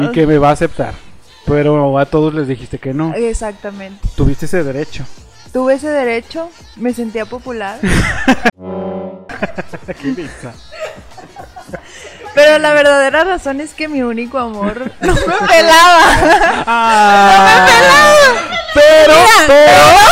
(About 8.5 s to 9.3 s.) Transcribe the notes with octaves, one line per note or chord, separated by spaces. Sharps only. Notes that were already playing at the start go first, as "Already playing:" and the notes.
F#2 F#3 G3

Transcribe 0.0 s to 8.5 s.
y que me va a aceptar. Pero a todos les dijiste que no. Exactamente. Tuviste ese derecho. Tuve ese derecho, me sentía popular.